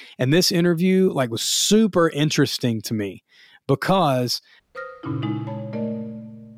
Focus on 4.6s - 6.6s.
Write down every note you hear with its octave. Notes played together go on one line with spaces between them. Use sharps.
B4 C5 D#6 F6 A#6
G2 A#2 C#3 C#4 D#4 E4
G#3 D#4 E4
C#5 A5 B5
A3 A#4 D5 D#5